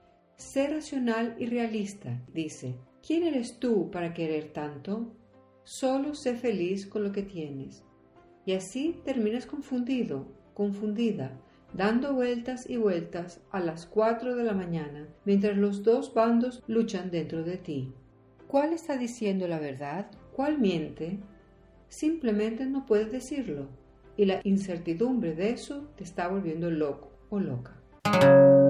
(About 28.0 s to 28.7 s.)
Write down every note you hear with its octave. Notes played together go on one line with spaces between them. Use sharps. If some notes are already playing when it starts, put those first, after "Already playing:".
G#3
F#3
C#3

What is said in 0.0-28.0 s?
Sé racional y realista, dice. ¿Quién eres tú para querer tanto? Solo sé feliz con lo que tienes. Y así terminas confundido, confundida, dando vueltas y vueltas a las cuatro de la mañana, mientras los dos bandos luchan dentro de ti. ¿Cuál está diciendo la verdad? ¿Cuál miente? Simplemente no puedes decirlo, y la incertidumbre de eso te está volviendo loco o loca.